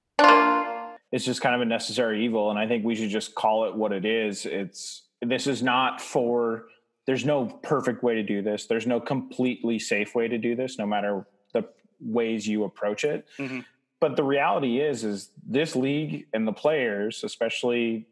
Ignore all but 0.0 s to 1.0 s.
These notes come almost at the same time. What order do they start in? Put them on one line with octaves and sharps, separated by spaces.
D4 F4 A#3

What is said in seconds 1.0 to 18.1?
it's just kind of a necessary evil. And i think we should just call it what it is. It's this is not for there's no perfect way to do this. There's no completely safe way to do this no matter the ways you approach it. Mm-hmm. but the reality is is this league and the players especially